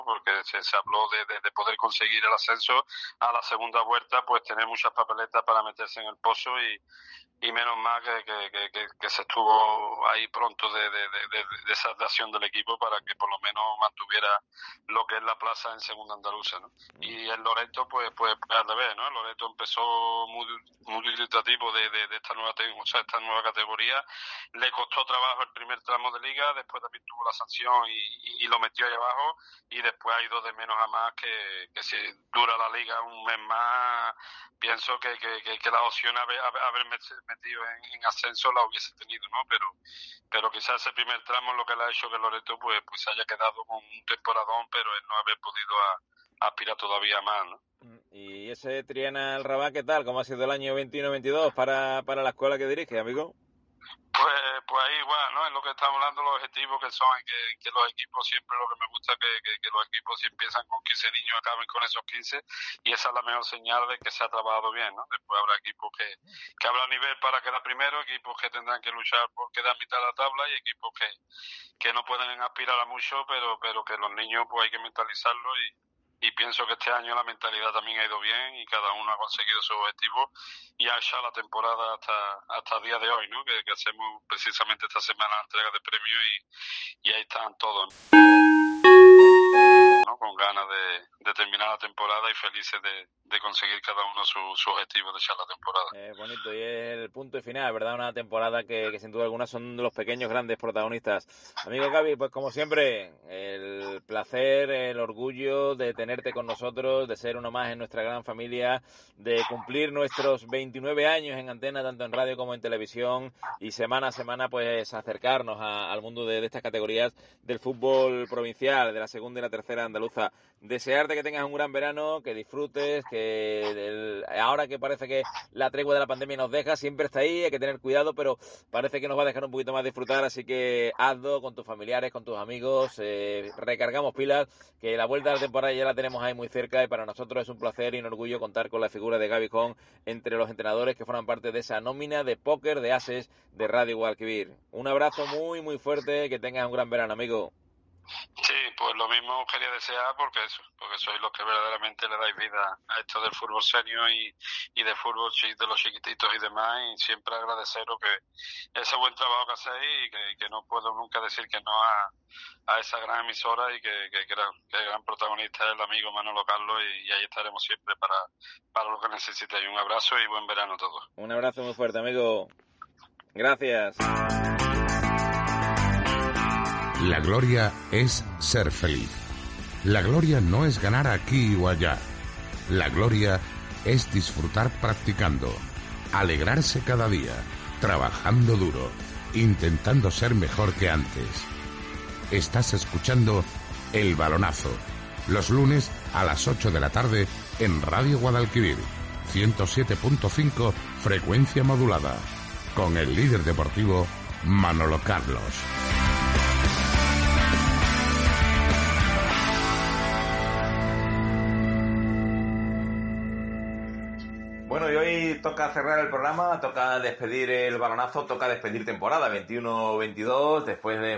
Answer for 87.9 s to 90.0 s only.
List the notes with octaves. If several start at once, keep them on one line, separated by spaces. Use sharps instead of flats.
D#4 G#5
F#4 G#5
A#5
G#5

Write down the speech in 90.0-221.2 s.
¿no? Con ganas de, de terminar la temporada y felices de, de conseguir cada uno su, su objetivo de echar la temporada. Eh, bonito, y es el punto final, ¿verdad? Una temporada que, que sin duda alguna son los pequeños grandes protagonistas. Amigo Gaby, pues como siempre, el placer, el orgullo de tenerte con nosotros, de ser uno más en nuestra gran familia, de cumplir nuestros 29 años en antena, tanto en radio como en televisión, y semana a semana, pues acercarnos a, al mundo de, estas categorías del fútbol provincial, de la segunda y la tercera andaluza. Desearte que tengas un gran verano, que disfrutes, que ahora que parece que la tregua de la pandemia nos deja, siempre está ahí, hay que tener cuidado, pero parece que nos va a dejar un poquito más disfrutar, así que hazlo con tus familiares, con tus amigos, eh, recargamos pilas, que la vuelta de la temporada ya la tenemos ahí muy cerca y para nosotros es un placer y un orgullo contar con la figura de Gaby Con entre los entrenadores que forman parte de esa nómina de póker de ases de Radio Guadalquivir. Un abrazo muy, muy fuerte, que tengas un gran verano, amigo. Sí, pues lo mismo quería desear porque eso, porque sois los que verdaderamente le dais vida a esto del fútbol senior y, y del fútbol de los chiquititos y demás y siempre agradeceros que ese buen trabajo que hacéis y que, que no puedo nunca decir que no a, a esa gran emisora y que, que, que el gran protagonista es el amigo Manolo Carlos y, y ahí estaremos siempre para, para lo que necesitéis. Un abrazo y buen verano a todos. Un abrazo muy fuerte, amigo. Gracias. La gloria es ser feliz. La gloria no es ganar aquí o allá. La gloria es disfrutar practicando, alegrarse cada día, trabajando duro, intentando ser mejor que antes. Estás escuchando El Balonazo, los lunes a las 8 de la tarde en Radio Guadalquivir, 107.5 frecuencia modulada, con el líder deportivo Manolo Carlos. Hoy toca cerrar el programa, toca despedir el balonazo, toca despedir temporada 21-22, después de